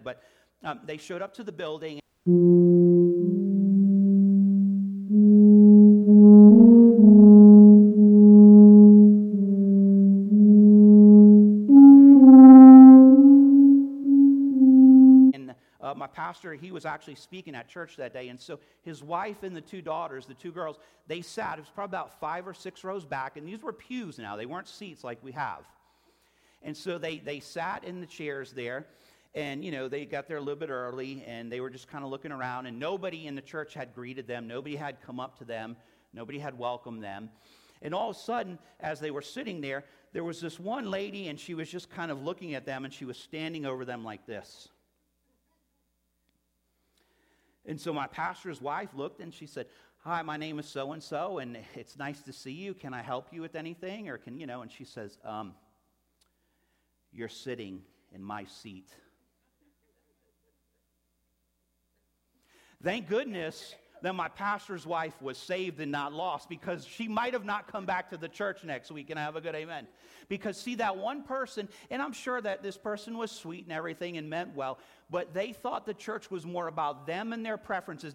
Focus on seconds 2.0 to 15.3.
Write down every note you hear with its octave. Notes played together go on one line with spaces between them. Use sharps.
F3
G3
G#3
G#3
A#3
G#3
G#3
G3
G#3
C#4
C4
C#4
C#4
C4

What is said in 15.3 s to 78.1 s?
And uh, my pastor, he was actually speaking at church that day. And so his wife and the two daughters, the two girls, they sat. It was probably about five or six rows back. And these were pews now, they weren't seats like we have. And so they, they sat in the chairs there. And, you know, they got there a little bit early and they were just kind of looking around. And nobody in the church had greeted them. Nobody had come up to them. Nobody had welcomed them. And all of a sudden, as they were sitting there, there was this one lady and she was just kind of looking at them and she was standing over them like this. And so my pastor's wife looked and she said, Hi, my name is so and so, and it's nice to see you. Can I help you with anything? Or can, you know, and she says, um, you're sitting in my seat. Thank goodness that my pastor's wife was saved and not lost because she might have not come back to the church next week and I have a good amen. Because see that one person, and I'm sure that this person was sweet and everything and meant well, but they thought the church was more about them and their preferences.